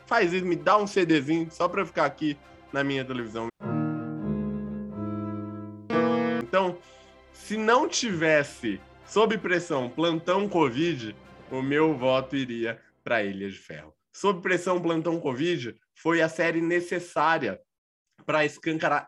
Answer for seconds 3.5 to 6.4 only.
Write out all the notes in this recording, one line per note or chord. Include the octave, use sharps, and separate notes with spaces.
A#2 D#3
D2 G#3
G#2 E4
B2 E3 A#3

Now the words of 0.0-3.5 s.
Faz isso, me dá um CDzinho só pra eu ficar aqui na minha televisão.